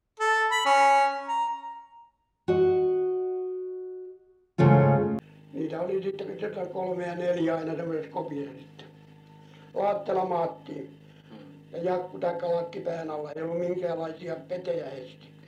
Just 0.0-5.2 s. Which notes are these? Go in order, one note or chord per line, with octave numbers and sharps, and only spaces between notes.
A4
B5
C#4
A#5
F#4 D#5
G#2 C#3 A3 C#4 F4